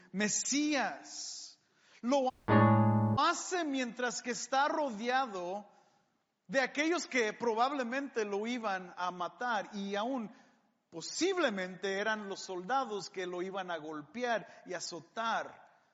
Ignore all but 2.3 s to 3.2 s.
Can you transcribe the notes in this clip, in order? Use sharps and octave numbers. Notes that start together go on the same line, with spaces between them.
A2 G#3 D4 G#4 C#5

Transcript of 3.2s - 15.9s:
hace mientras que está rodeado de aquellos que probablemente lo iban a matar y aún Posiblemente eran los soldados que lo iban a golpear y azotar